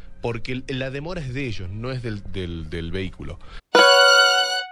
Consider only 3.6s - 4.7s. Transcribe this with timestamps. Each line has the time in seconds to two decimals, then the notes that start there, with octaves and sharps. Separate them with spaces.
3.75 B4 C#5 F#5 F6 F#6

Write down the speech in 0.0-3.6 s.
Porque la demora es de ellos, no es del, del- del vehículo.